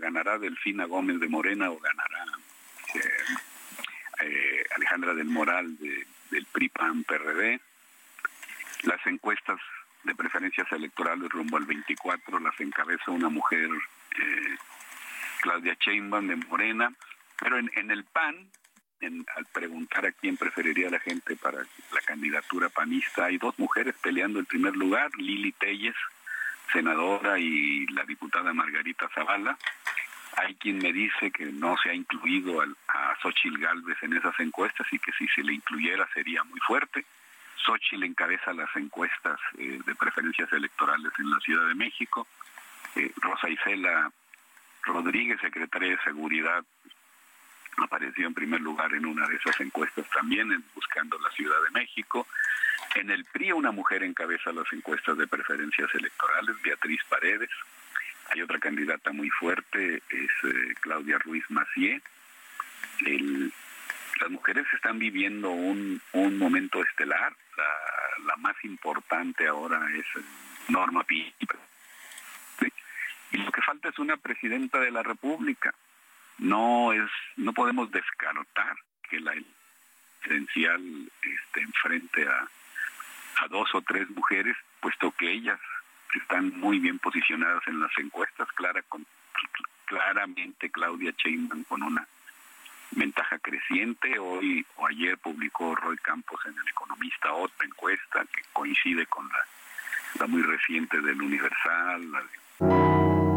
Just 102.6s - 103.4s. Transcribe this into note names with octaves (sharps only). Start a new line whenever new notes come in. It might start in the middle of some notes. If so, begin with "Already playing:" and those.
Already playing: F#2 D#3 F#3 C#4 E4
B5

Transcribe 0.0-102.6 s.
ganará Delfina Gómez de Morena o ganará eh, Alejandra del Moral de- del PRI-PAN-PRD. Las encuestas de preferencias electorales rumbo al 24 las encabeza una mujer, Claudia Sheinbaum de Morena, pero en, el PAN, al preguntar a quién preferiría la gente para la candidatura panista, hay dos mujeres peleando el primer lugar, Lili Telles senadora y la diputada Margarita Zavala. Hay quien me dice que no se ha incluido a Xochitl Galvez en esas encuestas y que si se le incluyera sería muy fuerte. Xochitl encabeza las encuestas eh, de preferencias electorales en la Ciudad de México. Eh, Rosa Isela Rodríguez, secretaria de Seguridad, apareció en primer lugar en una de esas encuestas también, buscando la Ciudad de México. En el PRI una mujer encabeza las encuestas de preferencias electorales, Beatriz Paredes. Hay otra candidata muy fuerte, es eh, Claudia Ruiz Macié. Las mujeres están viviendo un, un momento estelar. La, más importante ahora es Norma Pi. Y lo que falta es una presidenta de la República. No es, no podemos descartar que la presidencial esté enfrente a, a dos o tres mujeres, puesto que ellas están muy bien posicionadas en las encuestas, clara con, claramente Claudia Sheinbaum con una ventaja creciente. Hoy o ayer publicó Roy Campos en El Economista otra encuesta que coincide con la, la muy reciente del Universal,